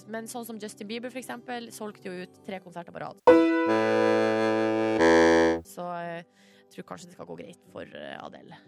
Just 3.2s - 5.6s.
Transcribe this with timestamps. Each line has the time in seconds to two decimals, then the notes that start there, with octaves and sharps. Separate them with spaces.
3.27 E4 B4
3.68 A2
4.98 E2